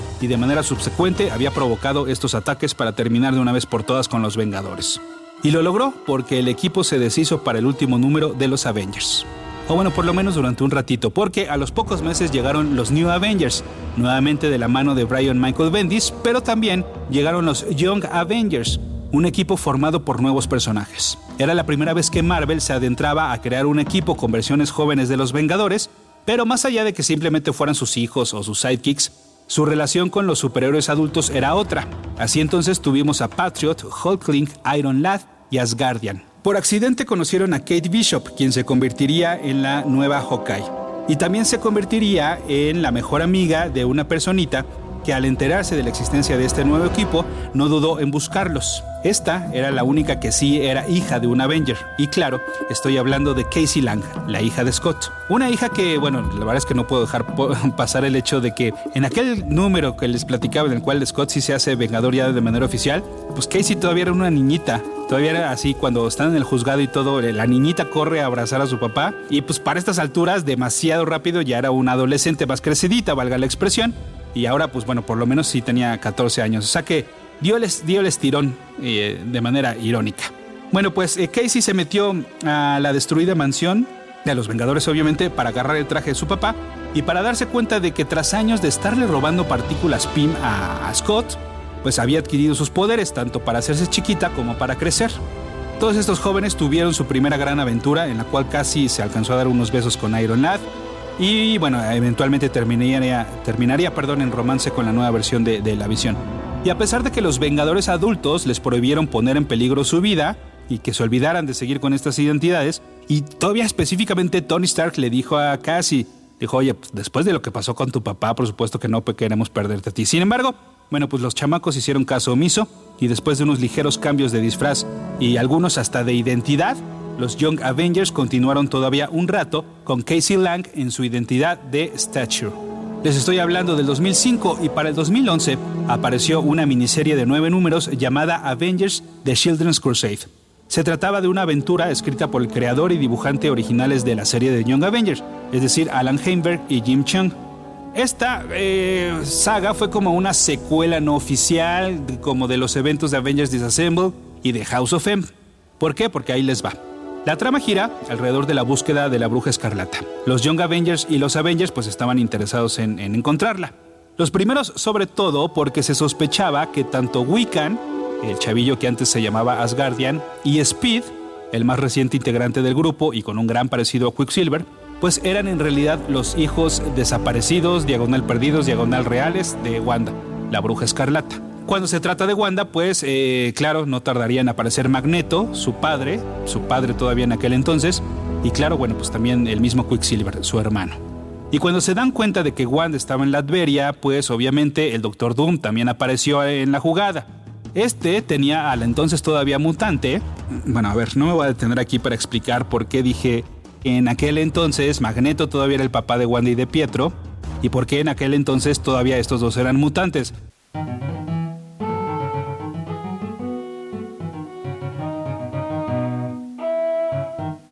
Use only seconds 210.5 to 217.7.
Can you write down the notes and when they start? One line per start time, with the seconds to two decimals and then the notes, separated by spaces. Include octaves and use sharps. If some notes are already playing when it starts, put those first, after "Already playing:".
210.74 D#3
210.87 B2
211.01 C#3
211.08 E3
211.14 D#3
211.27 E3
211.80 A3 A4
211.89 E3
211.94 F#3
212.07 D#3
212.20 C#3
212.34 C#3
212.46 C#3
212.60 D#3
212.74 E3
212.87 E3 G#4
213.04 F#3
213.21 A3
213.39 B3 F#4
213.93 A3
214.20 E3
214.33 D#3
214.46 F#4
214.64 C#3
214.81 C#3
214.92 C#3
214.99 D#3 D#4
215.13 D#3
215.25 C#3
215.39 B2
215.52 C#3 D#4
215.70 D#3
215.87 B2
216.59 E4
217.12 C#3
217.38 D#3